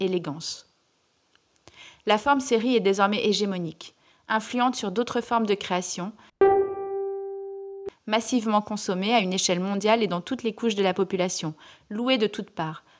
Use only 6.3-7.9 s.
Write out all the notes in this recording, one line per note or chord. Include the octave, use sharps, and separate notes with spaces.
G4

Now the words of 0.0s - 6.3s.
élégance. La forme série est désormais hégémonique, influente sur d'autres formes de création,